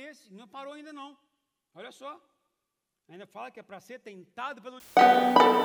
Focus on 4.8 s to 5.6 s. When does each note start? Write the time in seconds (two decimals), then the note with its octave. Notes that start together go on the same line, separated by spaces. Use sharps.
4.97 B3 G4 F#5
5.36 A4 B5